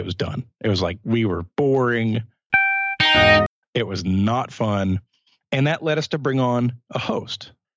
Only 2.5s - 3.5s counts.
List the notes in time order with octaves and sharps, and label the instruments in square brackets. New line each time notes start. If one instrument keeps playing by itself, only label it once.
[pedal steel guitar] G5
[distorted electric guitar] D#4 [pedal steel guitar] G5 [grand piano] A#5 C7 C#7
[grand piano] E1 G#2 F#6 [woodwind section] D#5